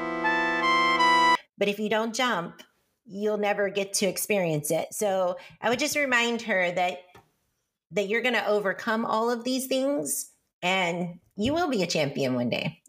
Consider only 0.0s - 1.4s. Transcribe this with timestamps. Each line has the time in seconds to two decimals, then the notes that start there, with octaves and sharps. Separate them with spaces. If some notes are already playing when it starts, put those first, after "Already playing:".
Already playing: F3 B3 E4
0.25 A5
0.62 C6
0.99 B5